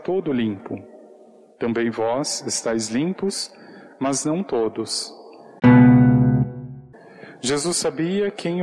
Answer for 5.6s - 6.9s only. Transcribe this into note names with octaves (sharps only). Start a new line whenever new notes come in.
C#2 B2 B3